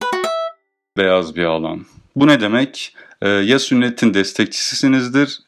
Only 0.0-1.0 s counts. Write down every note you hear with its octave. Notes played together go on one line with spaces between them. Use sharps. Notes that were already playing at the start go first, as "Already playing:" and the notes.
B4
F#4
E5